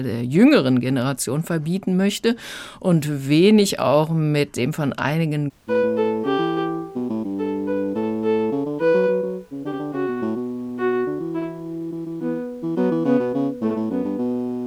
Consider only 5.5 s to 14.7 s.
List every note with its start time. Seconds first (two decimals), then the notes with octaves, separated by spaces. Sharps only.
5.68 A2 B4
5.83 A2
5.97 A4
6.25 C#3 G4
6.38 E3
6.95 B2
7.09 A2
7.24 G2
7.39 A4
7.67 B4
7.95 A2 A4
8.24 A4
8.52 C#3
8.66 D3
8.79 E3 B4
8.94 F#3
9.08 F#3
9.23 F#3
9.51 C#3
9.65 D3 G4
9.73 C#3
9.79 D3
9.93 C#3 F#4
10.08 B2
10.22 A2
10.36 B2
10.78 F#4
11.07 D3
11.20 E3
11.35 E4
11.92 E3
12.06 E3
12.21 E3 B3
12.63 E3
12.77 F#3 B3
12.91 E3
13.05 C#3 B3
13.19 B2
13.34 C#3
13.61 A2 A3
13.76 A2
13.91 F#2 B3
14.05 G2
14.19 B2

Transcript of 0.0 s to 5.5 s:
der jüngeren Generation verbieten möchte, und wenig auch mit dem von einigen